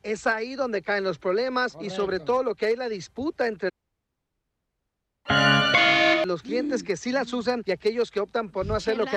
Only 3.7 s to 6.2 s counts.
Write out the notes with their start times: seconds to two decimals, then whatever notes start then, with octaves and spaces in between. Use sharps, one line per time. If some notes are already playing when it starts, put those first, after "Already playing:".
5.30 C#3 G#3 D5 F5 F6 F#6
5.75 E4 D#5 F5 C#6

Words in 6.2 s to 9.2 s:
los clientes que sí las usan y aquellos que optan por no hacer lo que